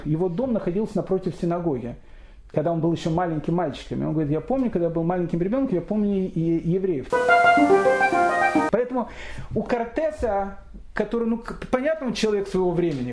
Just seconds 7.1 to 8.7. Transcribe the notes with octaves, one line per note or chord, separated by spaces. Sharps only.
B4
F5
F5
D4
G4
C5
G5
F4
D#5
G5
D#4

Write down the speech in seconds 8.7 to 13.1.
Поэтому у Кортеса, который, ну, понятно, он человек своего времени,